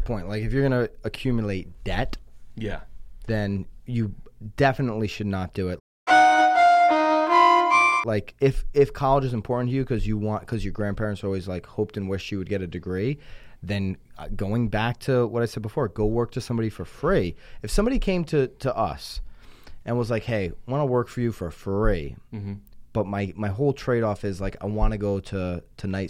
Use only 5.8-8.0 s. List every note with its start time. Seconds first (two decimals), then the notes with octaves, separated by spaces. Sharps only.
6.08 D#4 F#5
6.55 F5
6.89 D#4
7.29 F4 B5
7.70 C6 D6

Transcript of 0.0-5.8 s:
point. Like if you're gonna accumulate debt, yeah. then you definitely should not do it.